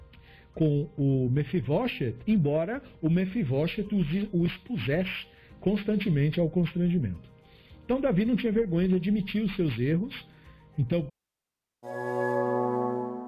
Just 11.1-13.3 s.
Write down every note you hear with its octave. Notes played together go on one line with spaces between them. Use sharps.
B2 C#5
A3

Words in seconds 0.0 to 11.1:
com o Mephibosheth, embora o Mephibosheth o expusesse constantemente ao constrangimento. Então, Davi não tinha vergonha de admitir os seus erros. Então,